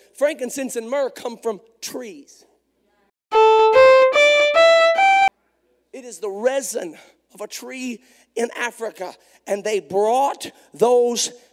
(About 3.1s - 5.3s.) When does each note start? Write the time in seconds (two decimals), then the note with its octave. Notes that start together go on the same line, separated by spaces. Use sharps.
3.33 A4
3.74 C5
4.14 D5
4.55 E5
4.96 G5